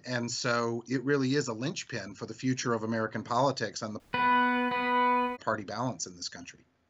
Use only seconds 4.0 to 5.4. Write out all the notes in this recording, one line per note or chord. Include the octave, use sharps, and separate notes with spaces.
B3 B4
B3 B4